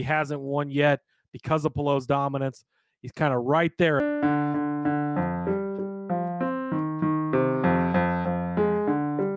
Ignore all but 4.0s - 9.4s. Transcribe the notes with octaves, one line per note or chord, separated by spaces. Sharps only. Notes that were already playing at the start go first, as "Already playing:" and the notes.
Already playing: D4
D3
D3
D3
F2
G3
G3
F3
C4
D#3
D#3
C3
F2
F2
F2
G#3
D3
G3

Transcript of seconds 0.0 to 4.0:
hasn't won yet because of Palou's dominance. He's kind of right there